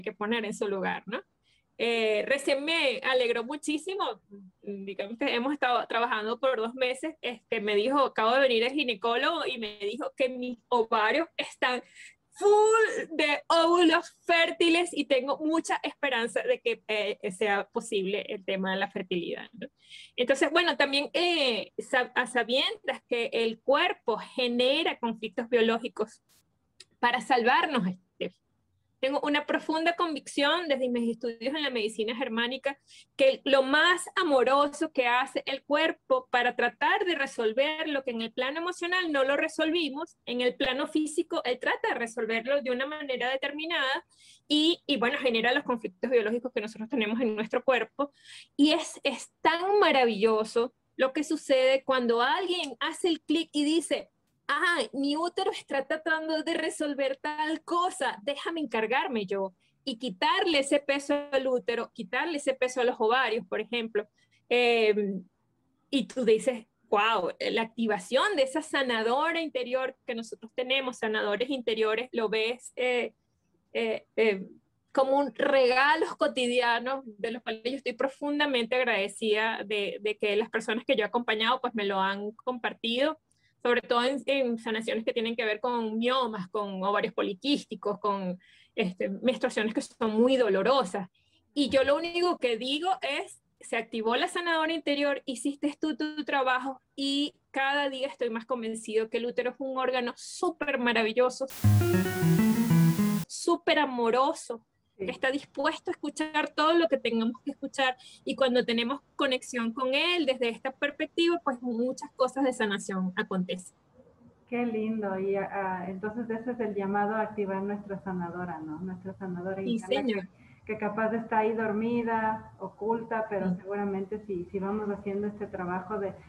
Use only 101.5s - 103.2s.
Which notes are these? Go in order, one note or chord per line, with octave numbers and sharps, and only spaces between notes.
G#2
F4
F#3
F#4
E3
A3
A#3
E3
G#3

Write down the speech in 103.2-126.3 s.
súper amoroso, que está dispuesto a escuchar todo lo que tengamos que escuchar y cuando tenemos conexión con él desde esta perspectiva, pues muchas cosas de sanación acontecen. Qué lindo. Y uh, entonces ese es el llamado a activar nuestra sanadora, ¿no? Nuestra sanadora sí, que, que, capaz está ahí dormida, oculta, pero seguramente si, si vamos haciendo este trabajo de,